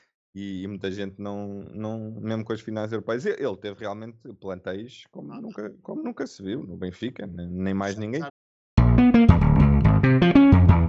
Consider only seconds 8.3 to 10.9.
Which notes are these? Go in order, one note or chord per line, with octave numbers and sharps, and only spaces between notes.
A#1
B3
A#3
E2
D1
C#2
G#1
C3
F3
C#4
F2
E2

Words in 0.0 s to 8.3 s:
E, e muita gente não, não, mesmo com as finais europeias, ele ele teve realmente plantéis como, nunca, como nunca se viu no Benfica, nem, nem mais Já- ninguém já